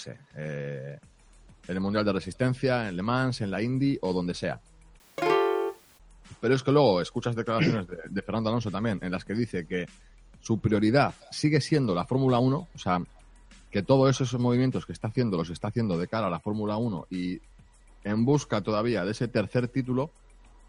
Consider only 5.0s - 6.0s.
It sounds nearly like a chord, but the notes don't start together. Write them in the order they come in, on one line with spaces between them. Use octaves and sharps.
C#5 F4 A4 G4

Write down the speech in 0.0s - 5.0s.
sé. eh, en el Mundial de Resistencia, en Le Mans, en la Indy o donde sea.